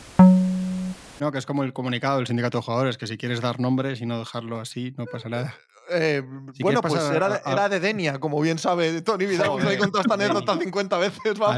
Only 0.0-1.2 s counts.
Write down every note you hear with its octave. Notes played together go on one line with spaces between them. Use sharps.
F#3